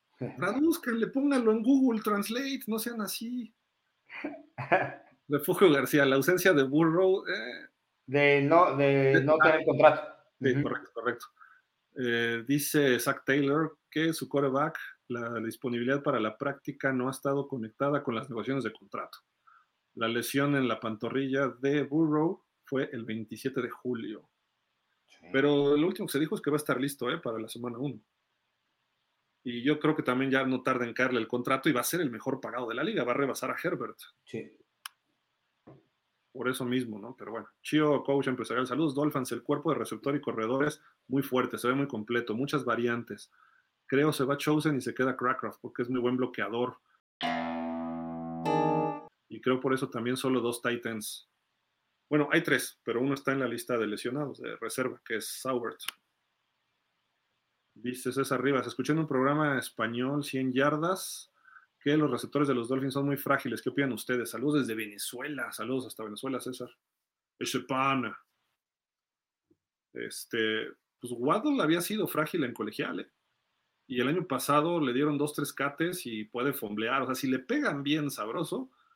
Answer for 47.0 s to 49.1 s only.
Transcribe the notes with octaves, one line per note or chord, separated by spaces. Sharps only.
E2 D5 F5
D#3 D4 G#4 D5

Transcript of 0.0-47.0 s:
Traduzcanle, pónganlo en Google Translate, no sean así. Refugio García, la ausencia de Burrow. Eh, de no, de, no tener contrato. Sí, correcto, correcto. Eh, dice Zach Taylor que su coreback, la disponibilidad para la práctica no ha estado conectada con las negociaciones de contrato. La lesión en la pantorrilla de Burrow fue el 27 de julio. Pero lo último que se dijo es que va a estar listo eh, para la semana 1. Y yo creo que también ya no tarda en caerle el contrato y va a ser el mejor pagado de la liga, va a rebasar a Herbert. Sí. Por eso mismo, ¿no? Pero bueno, Chio, coach empresarial, saludos, Dolphins, el cuerpo de receptor y corredores muy fuerte, se ve muy completo, muchas variantes. Creo se va Chosen y se queda Crackcraft porque es muy buen bloqueador